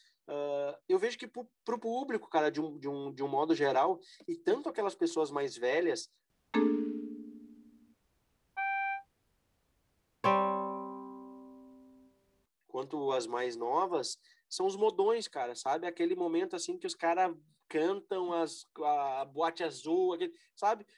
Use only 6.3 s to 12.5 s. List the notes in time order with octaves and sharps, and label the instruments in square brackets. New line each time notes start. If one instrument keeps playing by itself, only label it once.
[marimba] A3 A#3 C4 D4 G#4 A4
[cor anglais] G5
[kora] G3 C4 C#5